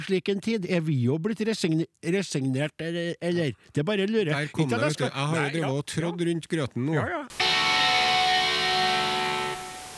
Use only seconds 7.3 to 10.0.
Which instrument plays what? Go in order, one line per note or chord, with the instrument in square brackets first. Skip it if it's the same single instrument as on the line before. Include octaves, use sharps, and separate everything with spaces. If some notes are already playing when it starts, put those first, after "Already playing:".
[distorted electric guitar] F#4 A4